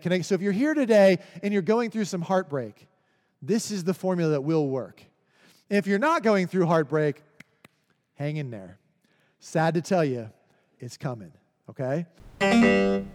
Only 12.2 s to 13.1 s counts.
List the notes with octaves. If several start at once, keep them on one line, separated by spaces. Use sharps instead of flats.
G3
A#3
G2